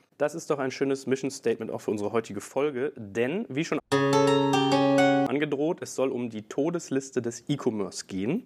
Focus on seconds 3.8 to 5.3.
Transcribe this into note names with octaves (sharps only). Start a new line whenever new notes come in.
C#3
A4
A#5
G4
C#4
F#5